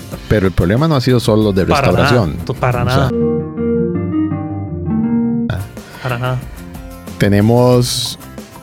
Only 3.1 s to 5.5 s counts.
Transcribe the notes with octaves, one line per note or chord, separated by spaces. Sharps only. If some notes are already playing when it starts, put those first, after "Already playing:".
Already playing: F2 A#3
D#3
D#3
F2 A#3
F3
G2 D4
G2 D#4
D#3 D4
G2
F2
D#3 A3
C2 A#3
C2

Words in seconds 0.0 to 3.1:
Pero el problema no ha sido solo de Para restauración. nada. Para O nada.